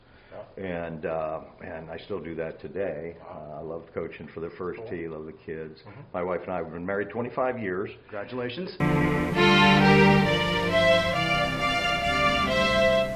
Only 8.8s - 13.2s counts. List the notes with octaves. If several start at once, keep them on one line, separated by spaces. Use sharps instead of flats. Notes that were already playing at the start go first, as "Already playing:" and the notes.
Already playing: E2 D3 F3
D2 D3 G3 F4 A4
G4 A#4
G2 F3 A#4 D5
C5 E5
C2 C3 E3 D5 F5
D5 F5
D2 C3 G3 D5 F5
C5 E5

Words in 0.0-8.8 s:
Yeah. And uh, and I still do that today. Uh, I love coaching for the First Tee, love the kids. Mm-hmm. My wife and I have been married 25 years. Congratulations.